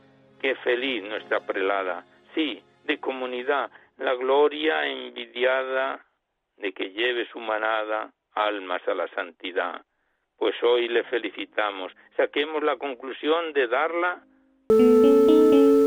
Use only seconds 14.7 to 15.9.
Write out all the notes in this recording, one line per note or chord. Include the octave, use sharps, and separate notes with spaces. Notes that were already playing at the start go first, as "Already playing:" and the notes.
Already playing: A3 A4
B3
C#4
D#4
C#4